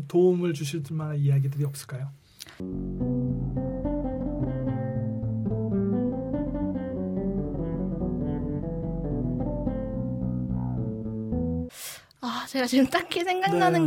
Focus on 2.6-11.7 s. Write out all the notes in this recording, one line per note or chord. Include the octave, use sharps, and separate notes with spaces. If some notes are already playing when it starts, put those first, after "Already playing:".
Already playing: F#2
F#1
C3 B3
F#1
F#1 C4
F#1 D4
C4
F#1
C4
D4
C3 D4
C4
A2 C4
A2
A2
G3
A2 A3
G3
A2
B3
A1
C4
F#1 D4
C4
D4
F#2
C4
F#2
F#3
F#1 G3
D3
F#2
F#3
E3
F#1
F#3
E3
E2 F#3
D3
F#1
D3
F#1
E3
F#1 E3
D3
B2
E3
F#1 C4
D4
A2 C4
B1
B1
B1
A2
A2
E2 B3